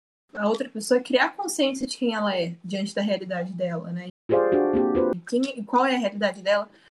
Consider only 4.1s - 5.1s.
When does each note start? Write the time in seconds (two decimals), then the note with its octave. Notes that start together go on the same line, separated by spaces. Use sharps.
4.29 F4 G4 G#4 C5 D5 F5
4.52 D4 F#4 G4
4.73 A#3 C4 G4
4.95 F4 B4 C5